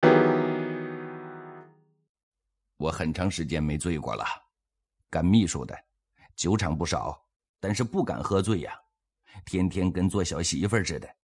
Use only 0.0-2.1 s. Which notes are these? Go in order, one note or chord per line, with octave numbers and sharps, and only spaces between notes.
D#3 E3 F#3 B3 G4 G#4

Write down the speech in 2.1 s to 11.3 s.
我很长时间没醉过了，干秘书的，酒场不少，但是不敢喝醉呀。天天跟做小媳妇似的，